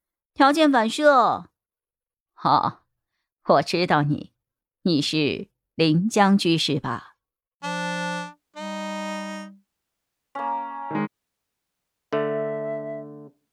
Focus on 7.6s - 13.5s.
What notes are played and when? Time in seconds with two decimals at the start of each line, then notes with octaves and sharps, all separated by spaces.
7.64 F3 D4
8.56 G3 D#4
10.35 A#3 C#4
10.91 D#3 G#3
12.13 D3 A3 E5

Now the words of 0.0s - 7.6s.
条件反射。好，我知道你，你是临江居士吧？